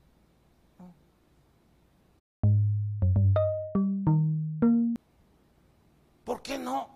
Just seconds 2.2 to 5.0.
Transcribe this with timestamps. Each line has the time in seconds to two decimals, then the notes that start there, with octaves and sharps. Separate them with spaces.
2.43 G#2
3.02 F#2
3.16 G2
3.36 D#5
3.75 G3
4.07 D#3
4.62 A#3